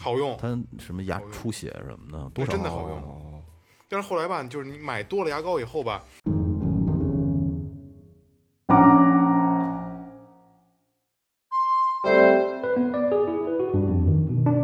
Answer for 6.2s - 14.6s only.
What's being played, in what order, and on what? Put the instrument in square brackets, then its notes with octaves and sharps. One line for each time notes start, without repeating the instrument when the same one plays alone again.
[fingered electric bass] F1 F2 G#2 D#3
A1 F#2 D#3
C2 F2 C3 D#3
G1 E2 C#3
[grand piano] A#1 C#4 F#5 A#5 D6
[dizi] C6
[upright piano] G3 A3 C4 [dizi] C5
[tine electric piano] B4
B3
D5
G#4
E4
B4
F#4
G2
F2
D#3
B2
D4